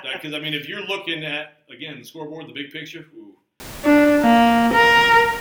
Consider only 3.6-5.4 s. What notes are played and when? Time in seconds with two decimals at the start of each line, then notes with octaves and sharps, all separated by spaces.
3.84 D4
4.23 A#3
4.74 A#4